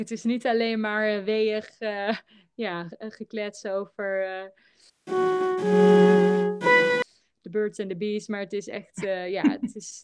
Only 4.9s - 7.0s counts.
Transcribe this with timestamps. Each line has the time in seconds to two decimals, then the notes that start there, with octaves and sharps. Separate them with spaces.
5.10 F#4
5.63 F#3 G#4
6.63 B4 B5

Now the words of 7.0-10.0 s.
de birds en de bees, maar het is echt, uh, ja, het is...